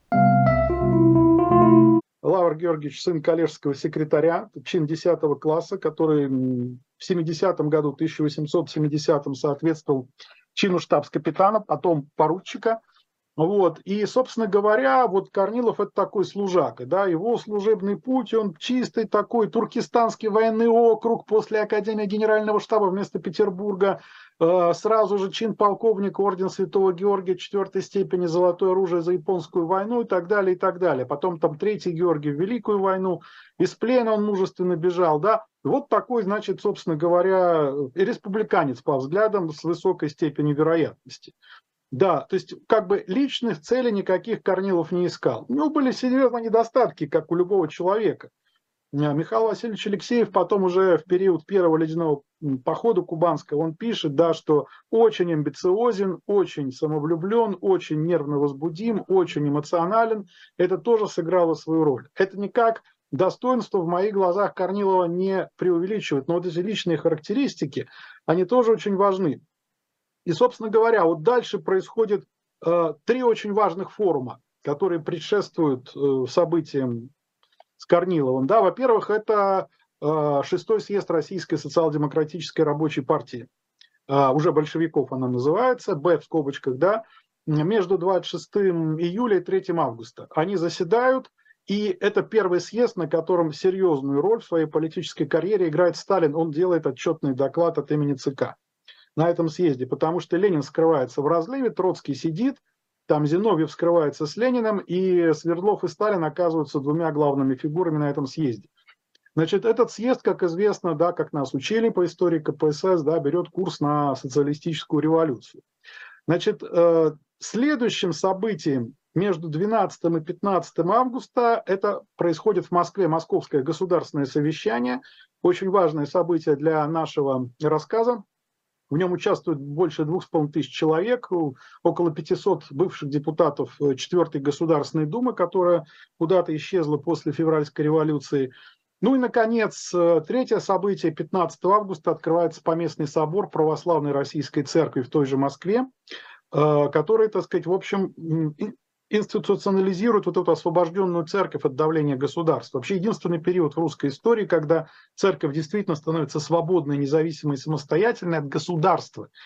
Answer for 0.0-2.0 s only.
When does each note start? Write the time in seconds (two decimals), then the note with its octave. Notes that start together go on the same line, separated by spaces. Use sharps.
0.12 C3 G3 B3 F5
0.46 C2 E5
0.70 F4
0.81 C3 G3 B3
0.93 E4
1.15 D2 E4
1.39 F4
1.50 C3 F3 A3 F4
1.62 E4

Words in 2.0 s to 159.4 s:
Лавр Георгиевич, сын коллежского секретаря, чин 10 класса, который в 70-м году, 1870-м, соответствовал чину штабс-капитана, потом поручика. Вот. И, собственно говоря, вот Корнилов это такой служака, да, его служебный путь, он чистый такой туркестанский военный округ после Академии Генерального штаба вместо Петербурга, сразу же чин полковника орден Святого Георгия четвертой степени золотое оружие за японскую войну и так далее, и так далее. Потом там третий Георгий в Великую войну. Из плена он мужественно бежал, да. Вот такой, значит, собственно говоря, республиканец по взглядам с высокой степенью вероятности. Да, то есть как бы личных целей никаких Корнилов не искал. У него были серьезные недостатки, как у любого человека. Михаил Васильевич Алексеев потом уже в период первого ледяного похода кубанского, он пишет, да, что очень амбициозен, очень самовлюблен, очень нервно возбудим, очень эмоционален. Это тоже сыграло свою роль. Это никак достоинство в моих глазах Корнилова не преувеличивает, но вот эти личные характеристики, они тоже очень важны. И, собственно говоря, вот дальше происходит э, три очень важных форума, которые предшествуют э, событиям с Корниловым. Да, во-первых, это э, шестой съезд Российской социал-демократической рабочей партии. Э, уже большевиков она называется, Б в скобочках, да, между 26 июля и 3 августа. Они заседают, и это первый съезд, на котором серьезную роль в своей политической карьере играет Сталин. Он делает отчетный доклад от имени ЦК на этом съезде, потому что Ленин скрывается в разливе, Троцкий сидит– там Зиновьев скрывается с Лениным, и Свердлов и Сталин оказываются двумя главными фигурами на этом съезде. Значит, этот съезд, как известно, да, как нас учили по истории КПСС, да, берет курс на социалистическую революцию. Значит, э, следующим событием между 12 и 15 августа это происходит в Москве Московское государственное совещание, очень важное событие для нашего рассказа. В нем участвует больше двух с половиной тысяч человек, около 500 бывших депутатов 4 Государственной Думы, которая куда-то исчезла после февральской революции. Ну и, наконец, третье событие. 15 августа открывается поместный собор Православной Российской Церкви в той же Москве, э, который, так сказать, в общем, институционализирует вот эту освобожденную церковь от давления государства. Вообще единственный период в русской истории, когда церковь действительно становится свободной, независимой, самостоятельной от государства